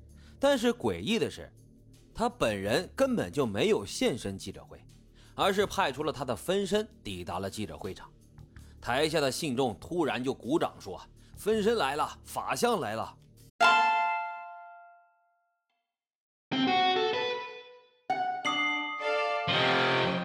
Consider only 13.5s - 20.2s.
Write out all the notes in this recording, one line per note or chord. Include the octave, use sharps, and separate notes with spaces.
F5 A5 C6
C4
F#4
A4
B4
F#5
D4 D#6 C7 F#7
A4 D5 F5
C3 F3 C#4 D#5 G5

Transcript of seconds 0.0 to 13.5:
但是诡异的是，他本人根本就没有现身记者会，而是派出了他的分身抵达了记者会场。台下的信众突然就鼓掌说：“分身来了，法相来了。”